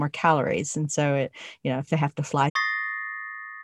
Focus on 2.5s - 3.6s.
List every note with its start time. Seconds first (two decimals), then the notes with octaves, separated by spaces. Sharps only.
2.55 C#6 D#6 A6 A#6 C7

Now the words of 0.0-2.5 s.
more calories, and so it, you know, if they have to fly